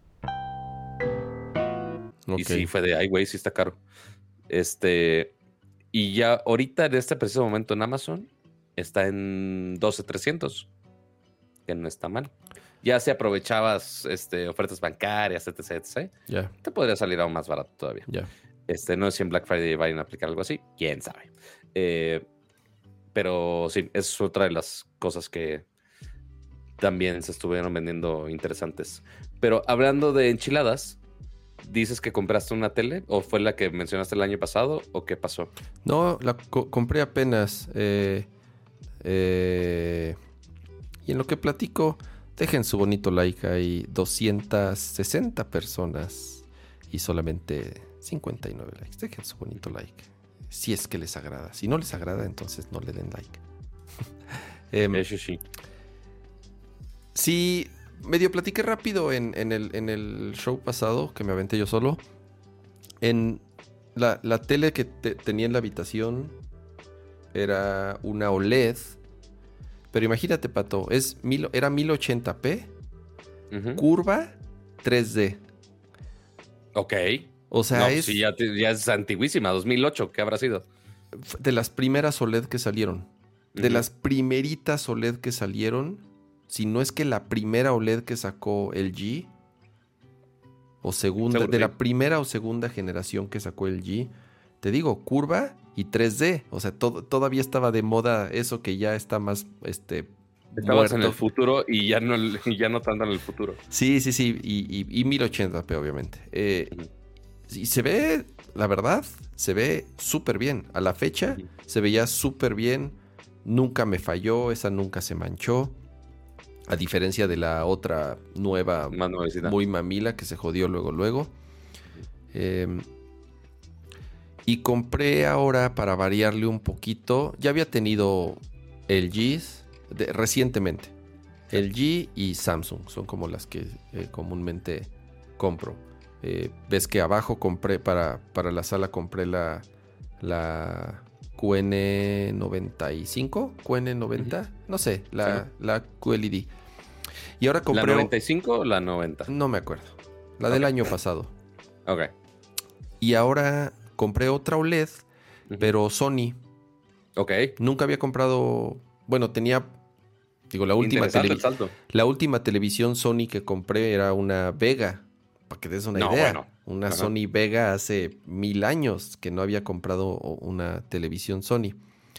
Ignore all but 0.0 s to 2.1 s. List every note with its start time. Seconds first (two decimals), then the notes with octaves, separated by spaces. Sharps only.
0.24 C2 G5
1.00 D#1 B4 B6
1.56 A2 E3 B3 F4 F#4 D#5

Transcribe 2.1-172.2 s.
Y sí, fue de ay, güey, sí está caro. Este. Y ya ahorita, en este preciso momento en Amazon, está en 12,300. Que no está mal. Ya si aprovechabas este, ofertas bancarias, etc, etc, Ya, te podría salir aún más barato todavía. ya. Este, no sé si en Black Friday vayan a aplicar algo así, quién sabe. Eh, pero sí, es otra de las cosas que también se estuvieron vendiendo interesantes. Pero hablando de enchiladas, ¿dices que compraste una tele? ¿O fue la que mencionaste el año pasado? ¿O qué pasó? No, la co- compré apenas. eh, eh, y en lo que platico, dejen su bonito like. Hay 260 personas y solamente 59 likes. Dejen su bonito like. Si es que les agrada. Si no les agrada, entonces no le den like. Em, Eso sí. Sí, medio platiqué rápido en, en el, en el show pasado que me aventé yo solo. En, La, la tele que te- tenía en la habitación era una OLED. Pero imagínate, Pato, es mil, era 1080p, Ujú. curva 3D. Ok. O sea, No, es sí, ya, es antiguísima, 2008, ¿qué habrá sido? de las primeras OLED que salieron. De las primeritas OLED que salieron, si no es que la primera OLED que sacó LG, o segunda, Seguro, de sí. la primera o segunda generación que sacó LG, te digo, curva y 3D. O sea, todo- todavía estaba de moda eso que ya está más, este, Estabas en el futuro y ya no, ya no tanto en el futuro. Sí, sí, sí, y, y, y 1080p, obviamente. Eh, y se ve, la verdad, se ve súper bien. A la fecha se veía súper bien. Nunca me falló, esa nunca se manchó. A diferencia de la otra nueva, muy mamila, que se jodió luego, luego. Eh, y compré ahora para variarle un poquito. Ya había tenido LGs de- recientemente. LG y Samsung son como las que eh, comúnmente compro. Eh, Ves que abajo compré para, para la sala compré la, la QN95, QN90, no sé, la, la QLED. Y ahora ¿La compré... 95 o la 90? No me acuerdo. La del año pasado. Ok. Y ahora compré otra OLED, pero Sony. Ok. Nunca había comprado. Bueno, tenía. Digo, la última, Interesante televi- el salto. la última televisión Sony que compré era una Vega. Para que des una No, idea. bueno. Una Ajá. Sony Vega hace mil años que no había comprado una televisión Sony.